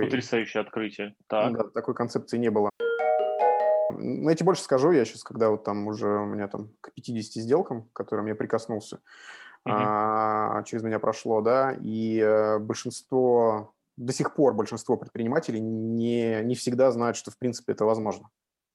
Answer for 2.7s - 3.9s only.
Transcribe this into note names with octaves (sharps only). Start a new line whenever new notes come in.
A#4
D#5 F#5
G#4
B4 D5 F5 G#5
D#5